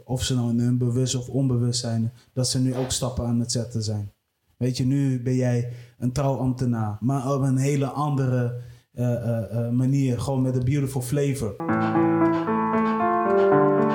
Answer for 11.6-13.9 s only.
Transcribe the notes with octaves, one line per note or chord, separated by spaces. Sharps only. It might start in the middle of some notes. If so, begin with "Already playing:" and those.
Already playing: E3
A2
E3
E4
A3
A3
F4
G3
D3
A3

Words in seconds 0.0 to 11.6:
Of ze nou in hun bewust of onbewust zijn. Dat ze nu ook stappen aan het zetten zijn. Weet je, nu ben jij een trouwambtenaar. Maar op een hele andere eh, eh, eh, manier. Gewoon met een beautiful flavor.